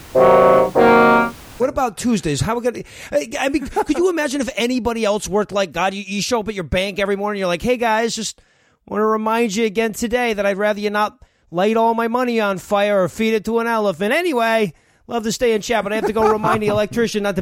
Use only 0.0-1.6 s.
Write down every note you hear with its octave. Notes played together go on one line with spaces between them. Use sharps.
C3 D#3 F#3 A#3
C3 D#3 F#3 A#3